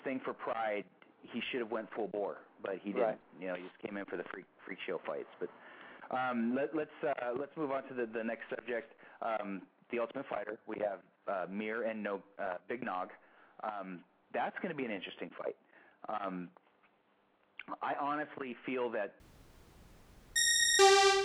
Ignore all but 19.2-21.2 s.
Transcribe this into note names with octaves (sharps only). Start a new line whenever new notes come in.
A#6
G4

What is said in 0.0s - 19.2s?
thing for Pride, he should have went full bore, but he didn't. Right. You know, he just came in for the freak freak show fights. But um, let, let's uh, let's move on to the the next subject. Um, the Ultimate Fighter. We have uh, Mir and no uh, Big Nog. Um, that's going to be an interesting fight. Um, I honestly feel that